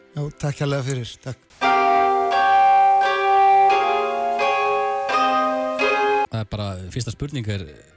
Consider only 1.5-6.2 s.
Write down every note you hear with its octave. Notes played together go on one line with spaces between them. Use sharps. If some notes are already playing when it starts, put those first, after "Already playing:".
C4 G4 A#4 F5
G4 C#5 G5
G4 C#5 G5
A#3 F4 G#4 C#5
G#4 C#5 G5
C4 F4 C5 D#5
C#4 G#4 C5